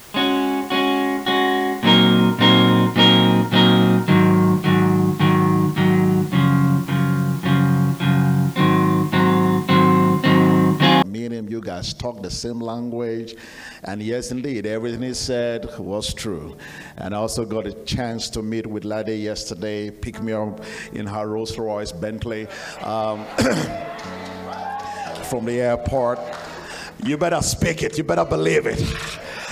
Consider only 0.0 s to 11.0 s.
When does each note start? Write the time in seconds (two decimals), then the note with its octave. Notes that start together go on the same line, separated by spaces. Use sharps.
0.14 G#3 C#4 F#4
0.70 G#3 C#4 F#4
1.26 G#3 C#4 F#4
1.83 A#2 F#3 C4 D#4 A#4
2.39 A#2 F#3 C4 D#4 A#4
2.96 A#2 F#3 C4 D#4 A#4
3.52 A#2 F#3 C4 D#4 A#4
4.08 G#2 D#3 F#3
4.64 G#2 D#3 F#3
5.19 G#2 D#3 F#3
5.76 G#2 D#3 F#3
6.32 F#2 C#3 F3
6.88 F#2 C#3 F3
7.43 F#2 C#3 F3
8.00 F#2 C#3 F3
8.56 G#2 D#3 F#3 C4
9.12 G#2 D#3 F#3 C4
9.69 G#2 D#3 F#3 C4
10.24 G#2 D#3 F#3 C4
10.80 D#3 F#3 C4 F4 G#4